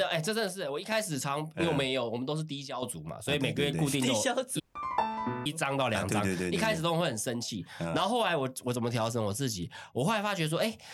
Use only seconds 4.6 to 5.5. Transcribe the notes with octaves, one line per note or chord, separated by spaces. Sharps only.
D6
C6
B5
A3 A5
B5
B2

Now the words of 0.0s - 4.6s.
道，哎，这真的是我一开始常，因为我们也有，我们都是低消组嘛，所以每个月对对固定低消组。